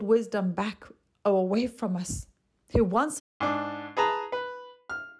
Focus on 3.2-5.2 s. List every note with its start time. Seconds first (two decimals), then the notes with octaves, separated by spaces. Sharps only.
3.40 G#2 D4 D6
3.97 G#4 B4 A5 A#5
4.32 B4
4.89 F6